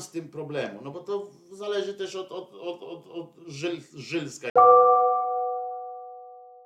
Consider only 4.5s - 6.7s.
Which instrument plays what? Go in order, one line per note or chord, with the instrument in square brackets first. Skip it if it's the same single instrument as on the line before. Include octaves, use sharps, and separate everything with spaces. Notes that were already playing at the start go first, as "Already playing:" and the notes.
[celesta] B4 F#5 D6